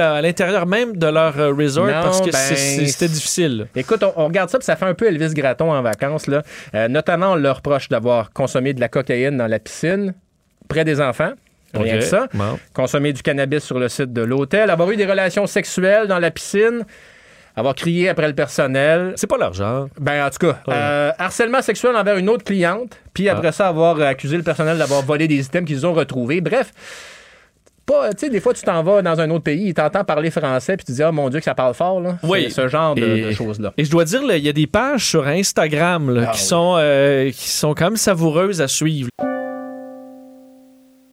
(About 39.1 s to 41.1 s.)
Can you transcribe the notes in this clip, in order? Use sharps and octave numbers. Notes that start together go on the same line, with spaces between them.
C4 D5 F#5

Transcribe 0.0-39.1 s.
à, l'intérieur même de leur euh, resort parce que ben, c'était difficile. Écoute, on, regarde ça, puis ça fait un peu Elvis Graton en vacances. Là. notamment, on leur reproche d'avoir consommé de la cocaïne dans la piscine, près des enfants. Rien que ça. Consommer du cannabis sur le site de l'hôtel, avoir eu des relations sexuelles dans la piscine avoir crié après le personnel. C'est pas l'argent. Ben, en tout cas, euh, harcèlement sexuel envers une autre cliente, puis après ah. ça, avoir accusé le personnel d'avoir volé des items qu'ils ont retrouvés. Bref, pas, tu sais, des fois, tu t'en vas dans un autre pays, ils t'entendent parler français, puis tu dis, oh mon Dieu, que ça parle fort, là. Oui. Ce genre de, Et- de choses-là. Et je dois dire, il y a des pages sur Instagram là, Ah qui, oui. sont, euh, qui sont quand même savoureuses à suivre.